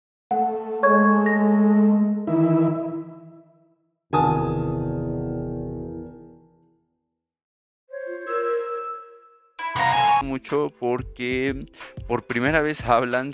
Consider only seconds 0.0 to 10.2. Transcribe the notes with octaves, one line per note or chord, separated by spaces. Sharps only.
A3 F#5
G#3 C#5 C#6 G#6
A#6
D#3 E3 E4
G1 E2 C3 D#3 F#4 G#5 A5 D#6
C5 C#5
F4
A#4 E6
E4
C3 F5 F#5 A#5
C2 C4 A4 G#5
C#5